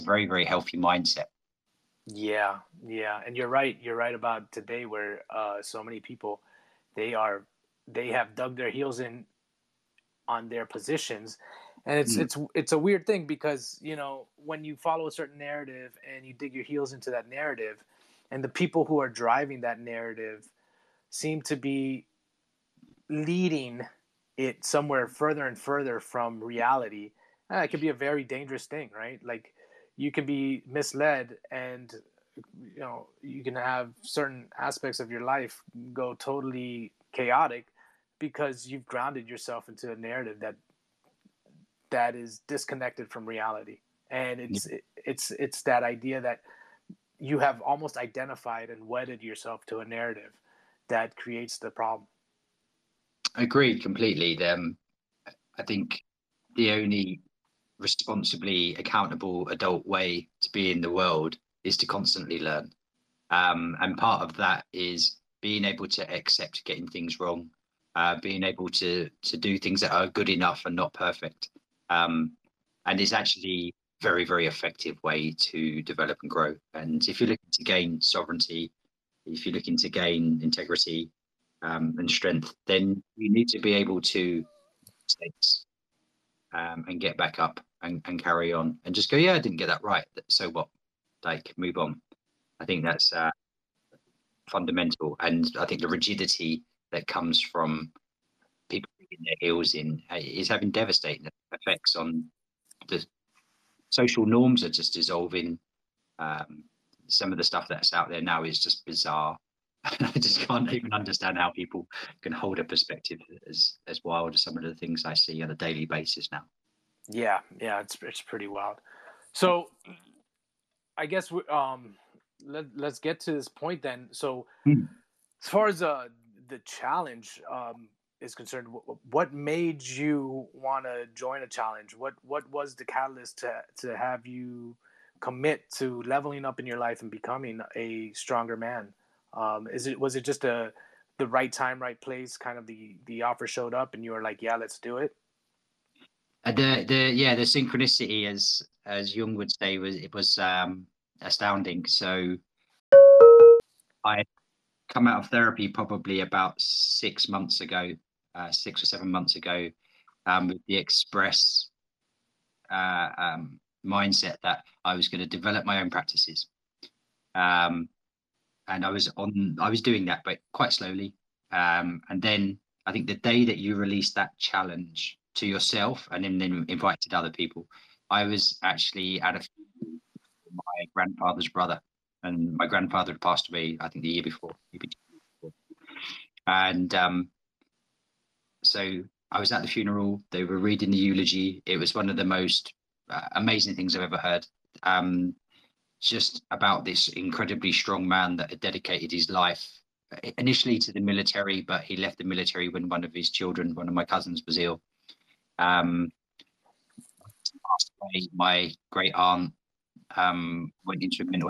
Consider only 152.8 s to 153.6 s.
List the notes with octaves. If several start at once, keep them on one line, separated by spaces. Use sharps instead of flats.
C#5
A#4
A#4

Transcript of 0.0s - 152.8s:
a very very healthy mindset. Yeah, yeah, and you're right. You're right about today, where uh, so many people they are they have dug their heels in on their positions and it's mm. it's it's a weird thing because you know when you follow a certain narrative and you dig your heels into that narrative and the people who are driving that narrative seem to be leading it somewhere further and further from reality and that could be a very dangerous thing right like you can be misled and you know you can have certain aspects of your life go totally chaotic because you've grounded yourself into a narrative that that is disconnected from reality. And it's yeah. it, it's it's that idea that you have almost identified and wedded yourself to a narrative that creates the problem. Agreed completely. Um, i think the only responsibly accountable adult way to be in the world is to constantly learn. Um, and part of that is being able to accept getting things wrong uh, being able to to do things that are good enough and not perfect, um, and it's actually very very effective way to develop and grow. And if you're looking to gain sovereignty, if you're looking to gain integrity um, and strength, then you need to be able to mistakes um, and get back up and, and carry on and just go, yeah, I didn't get that right. So what? Like move on. I think that's uh, fundamental, and I think the rigidity that comes from people digging their heels in uh, is having devastating effects on the social norms are just dissolving. Um, some of the stuff that's out there now is just bizarre. I just can't even understand how people can hold a perspective as as wild as some of the things I see on a daily basis now. Yeah, yeah, it's it's pretty wild. So, I guess we, um, let let's get to this point then. So, mm. as far as uh, the challenge um, is concerned, what made you want to join a challenge? What what was the catalyst to to have you commit to leveling up in your life and becoming a stronger man? Um, is it was it just a the right time, right place, kind of the the offer showed up, and you were like, "Yeah, let's do it." Uh, the the yeah the synchronicity, as as Jung would say, was it was um, astounding. So,